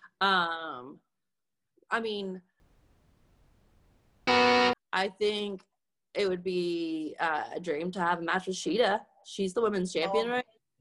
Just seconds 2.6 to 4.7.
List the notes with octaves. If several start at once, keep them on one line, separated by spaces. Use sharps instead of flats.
B3 F#4 A#4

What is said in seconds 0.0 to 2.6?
Um, I mean,